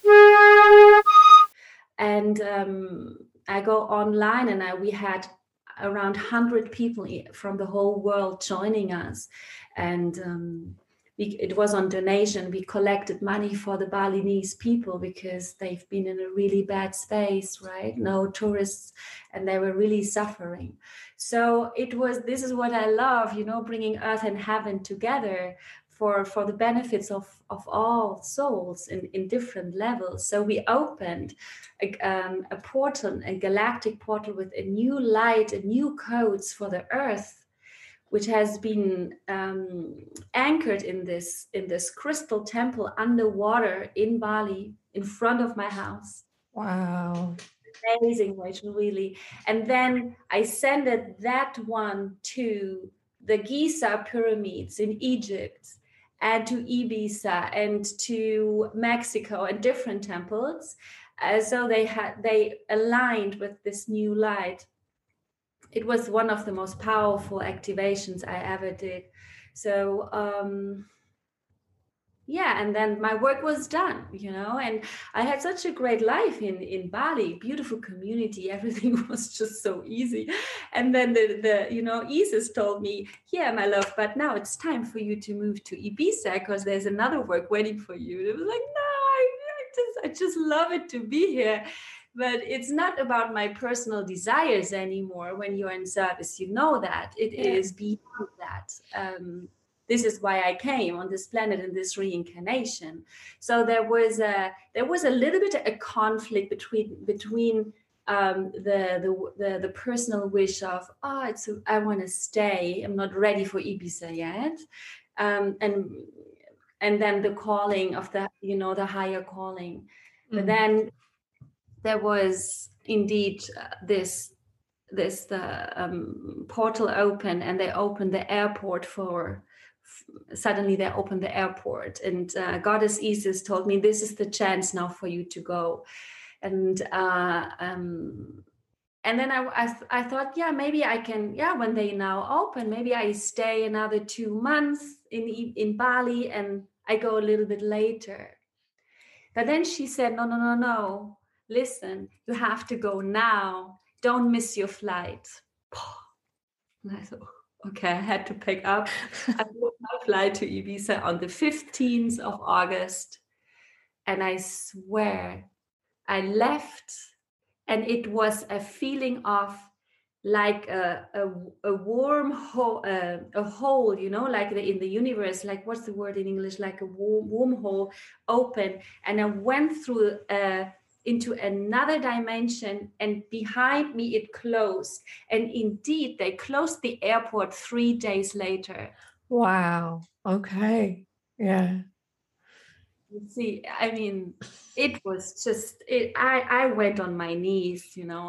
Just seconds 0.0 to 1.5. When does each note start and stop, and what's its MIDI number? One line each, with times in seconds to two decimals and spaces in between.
0.05 0.98 68
1.07 1.39 87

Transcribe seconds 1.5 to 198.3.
And um, I go online and I, we had around 100 people from the whole world joining us. And um, we, it was on donation. We collected money for the Balinese people because they've been in a really bad space, right? No tourists, and they were really suffering. So it was. This is what I love, you know, bringing earth and heaven together for for the benefits of of all souls in in different levels. So we opened a, um, a portal, a galactic portal with a new light, a new codes for the earth which has been um, anchored in this in this crystal temple underwater in Bali, in front of my house. Wow! Amazing, Rachel, really. And then I sent that one to the Giza pyramids in Egypt and to Ibiza and to Mexico and different temples. Uh, so they had they aligned with this new light it was one of the most powerful activations I ever did. So um, yeah, and then my work was done, you know, and I had such a great life in in Bali, beautiful community, everything was just so easy. And then the the you know Isis told me, yeah, my love, but now it's time for you to move to Ibiza because there's another work waiting for you. And it was like, no, I, I just I just love it to be here but it's not about my personal desires anymore when you're in service. You know that. It yeah. is beyond that. Um, this is why i came on this planet in this reincarnation. So there was a there was a little bit of a conflict between between um, the, the the the personal wish of oh it's a, I want to stay. I'm not ready for Ibiza yet. Um, and and then the calling of the you know the higher calling. Mm-hmm. but then there was indeed uh, this this the um, portal open and they opened the airport for suddenly they opened the airport. And uh, goddess isis told me this is the chance now for you to go. And uh, um, and then I, I, I thought yeah maybe i can yeah when they now open maybe i stay another two months in in bali and i go a little bit later. But then she said no no no no listen, you have to go now. Don't miss your flight. And I thought, okay, I had to pick up. I booked my flight to Ibiza on the 15th of August. and I swear I left, and it was a feeling of like a, a, a warm hole, uh, a hole, you know, like the, in the universe, like what's the word in English? Like a warm, warm hole open. And I went through uh, into another dimension and behind me it closed. And indeed, they closed the airport three days later. Wow. Okay. Yeah. You see, I mean, it was just it I I went on my knees, you know.